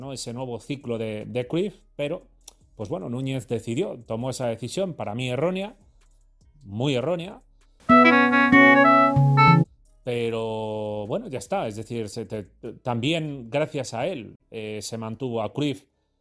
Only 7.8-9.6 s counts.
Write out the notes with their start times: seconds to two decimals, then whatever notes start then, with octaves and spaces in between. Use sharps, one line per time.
7.89 B3 E5
8.05 E4
8.11 C#4
8.32 C#4
8.52 C#4 F#4
8.75 C#5
8.84 E5
9.16 C#3
9.37 A4
9.47 E3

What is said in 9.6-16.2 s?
pero bueno, ya está, es decir, también gracias a él eh, se mantuvo a Cruyff